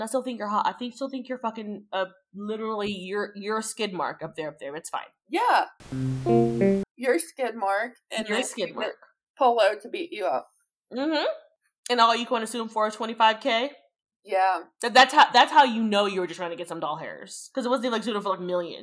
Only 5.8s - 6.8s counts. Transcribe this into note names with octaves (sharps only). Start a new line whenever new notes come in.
C3
A#3 F4
G3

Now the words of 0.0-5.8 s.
I still think you're hot. I think still think you're fucking uh, literally you're you're a skid mark up there. Up there, it's fine. Yeah,